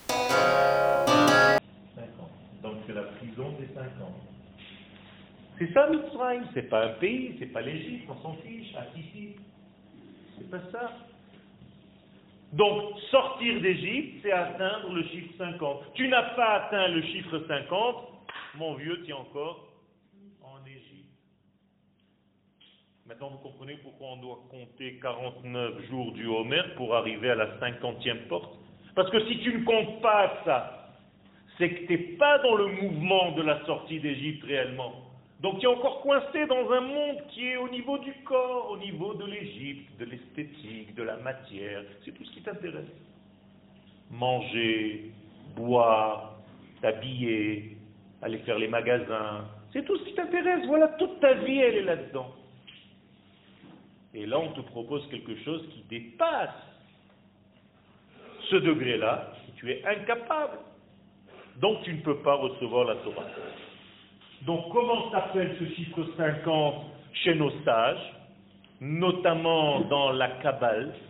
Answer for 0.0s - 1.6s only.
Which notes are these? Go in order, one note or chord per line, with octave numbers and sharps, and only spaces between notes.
B3
C#3 F3 G#3 C#4
C#3 F3 G#3 D4
C#4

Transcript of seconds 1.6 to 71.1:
50. Donc c'est la prison des 50. C'est ça Mitzrayim, c'est pas un pays, c'est pas l'Égypte, on s'en fiche, à ici. C'est pas ça. Donc, sortir d'Égypte, c'est atteindre le chiffre 50. Tu n'as pas atteint le chiffre 50, mon vieux, tu es encore en Égypte. Maintenant, vous comprenez pourquoi on doit compter 49 jours du Homer pour arriver à la 50e porte? Parce que si tu ne comptes pas ça, c'est que tu n'es pas dans le mouvement de la sortie d'Égypte réellement. Donc tu es encore coincé dans un monde qui est au niveau du corps, au niveau de l'Égypte, de l'esthétique, de la matière. C'est tout ce qui t'intéresse. Manger, boire, t'habiller, aller faire les magasins. C'est tout ce qui t'intéresse. Voilà, toute ta vie, elle est là-dedans. Et là, on te propose quelque chose qui dépasse ce degré-là. Tu es incapable. Donc tu ne peux pas recevoir la Torah. Donc comment s'appelle ce chiffre 50 chez nos sages, notamment dans la Kabbale,